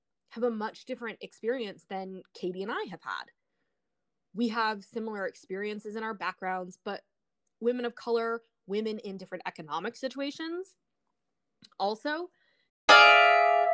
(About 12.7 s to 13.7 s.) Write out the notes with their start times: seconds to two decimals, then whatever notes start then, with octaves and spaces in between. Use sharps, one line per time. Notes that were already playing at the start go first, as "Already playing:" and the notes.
12.89 G#4 D5 E5 F5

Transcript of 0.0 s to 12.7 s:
have a much different experience than Katie and I have had. We have similar experiences in our backgrounds, but women of color, women in different economic situations, also